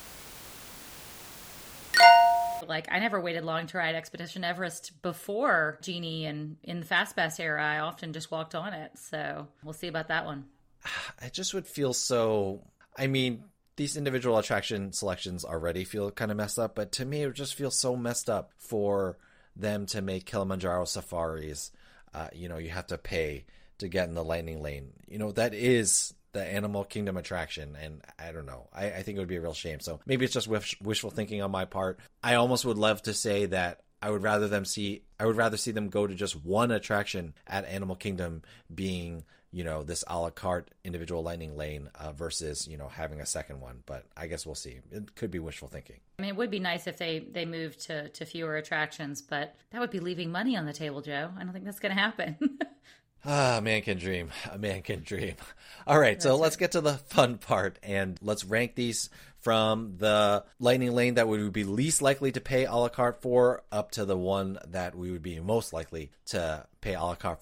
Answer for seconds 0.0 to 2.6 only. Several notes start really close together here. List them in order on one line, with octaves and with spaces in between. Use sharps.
A#6 F#6 F5 A#5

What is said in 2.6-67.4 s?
Like, I never waited long to ride Expedition Everest before Genie and in the Fast Pass era. I often just walked on it. So we'll see about that one. I just would feel so. I mean, these individual attraction selections already feel kind of messed up, but to me, it just feels so messed up for them to make Kilimanjaro safaris uh, you know, you have to pay to get in the lightning lane. You know, that is the Animal Kingdom attraction, and I don't know. I, I think it would be a real shame. So maybe it's just wish, wishful thinking on my part. I almost would love to say that I would rather them see I would rather see them go to just one attraction at Animal Kingdom being you know this a la carte individual lightning lane uh, versus you know having a second one. But i guess we'll see. It could be wishful thinking. I mean it would be nice if they they moved to to fewer attractions but that would be leaving money on the table joe. I don't think that's going to happen Ah, a man can dream. A man can dream. All right, That's so let's get to the fun part and let's rank these from the lightning lane that we would be least likely to pay a la carte for up to the one that we would be most likely to pay a la carte